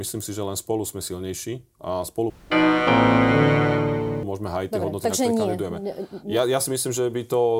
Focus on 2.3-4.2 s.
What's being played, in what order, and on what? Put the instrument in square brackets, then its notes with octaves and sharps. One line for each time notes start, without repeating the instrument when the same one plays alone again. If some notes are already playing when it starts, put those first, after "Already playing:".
[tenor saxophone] B2 [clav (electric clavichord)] F3 D5 [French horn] D#4
[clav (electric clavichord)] A1 A#2 G5 [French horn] C4
[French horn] D3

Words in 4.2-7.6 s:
môžeme hájiť tie hodnoty, na ktoré kandidujeme. Ja, ja si myslím, že by to